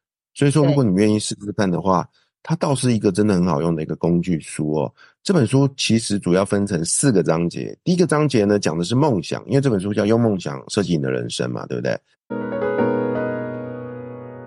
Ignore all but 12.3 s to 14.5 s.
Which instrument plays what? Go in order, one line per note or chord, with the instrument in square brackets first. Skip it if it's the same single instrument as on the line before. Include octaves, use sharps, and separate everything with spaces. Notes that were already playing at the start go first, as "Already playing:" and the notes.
Already playing: [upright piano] B2 G#3 B3 D#4 A#4 C#5
B4
C#5
G#4 B4
B2 G#3 B3 D#4 A#4 C#5
B4 D#5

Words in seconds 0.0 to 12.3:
所以说如果你愿意试试看的话，它倒是一个真的很好用的一个工具书哦。这本书其实主要分成四个章节，第一个章节呢讲的是梦想，因为这本书叫用梦想设计你的人生嘛，对不对？